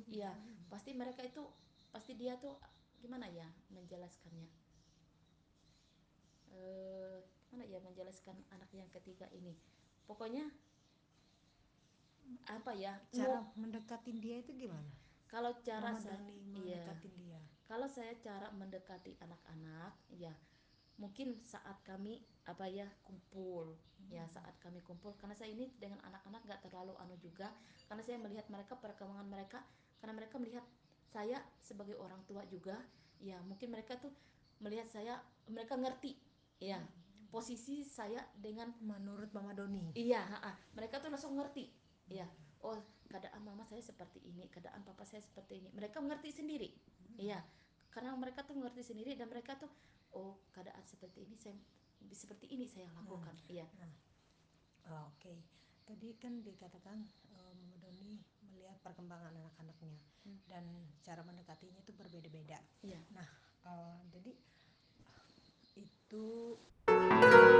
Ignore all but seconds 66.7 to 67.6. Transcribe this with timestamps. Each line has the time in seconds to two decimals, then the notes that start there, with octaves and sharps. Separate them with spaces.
66.88 F#3 A4
67.10 A2
67.22 B4
67.31 F#3 A#4